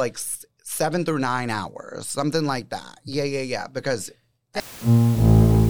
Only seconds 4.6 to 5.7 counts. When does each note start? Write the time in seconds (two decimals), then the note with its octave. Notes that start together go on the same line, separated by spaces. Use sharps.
4.84 A#2
5.20 A1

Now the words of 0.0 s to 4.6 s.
like s- seven through nine hours, something like that. Yeah, yeah, yeah. Because They